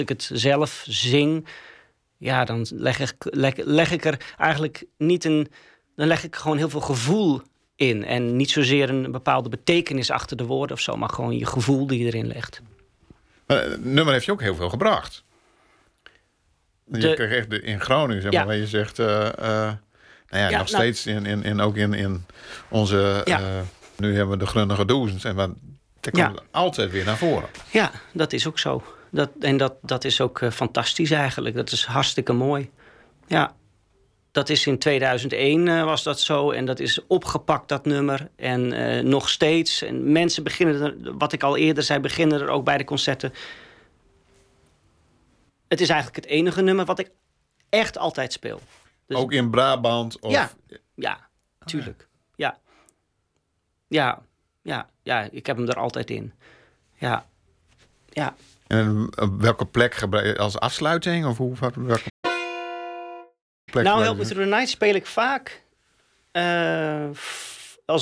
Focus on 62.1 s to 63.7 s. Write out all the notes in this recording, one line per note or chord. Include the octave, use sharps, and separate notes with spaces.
F4 B4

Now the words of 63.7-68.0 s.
plek Nou, Help? Me Through the Night speel ik vaak eh, als